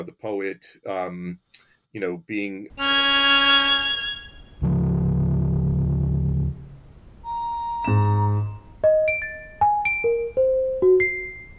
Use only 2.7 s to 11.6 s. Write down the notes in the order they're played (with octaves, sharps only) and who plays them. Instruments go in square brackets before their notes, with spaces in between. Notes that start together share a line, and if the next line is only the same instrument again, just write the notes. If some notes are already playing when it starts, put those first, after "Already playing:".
[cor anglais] C#4 [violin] F6 G#6
[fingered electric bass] D2 C#3 F3
[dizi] A#5
[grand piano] G#2 E7
[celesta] D#5
D7
A6
G#5
D7
A#4
C5
F#4
C7